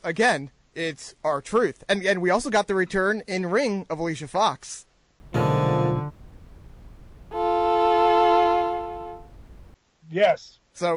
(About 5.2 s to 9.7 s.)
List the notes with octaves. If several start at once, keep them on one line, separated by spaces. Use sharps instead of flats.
B1 A#2 D3 F3 G#3
F4 A4